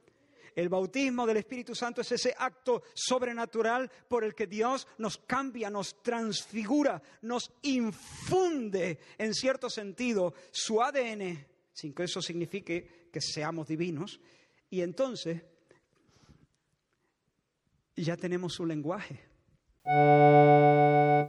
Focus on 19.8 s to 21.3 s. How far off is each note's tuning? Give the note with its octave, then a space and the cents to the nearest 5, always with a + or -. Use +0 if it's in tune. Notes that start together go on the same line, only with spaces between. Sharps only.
D3 -5 F#5 +0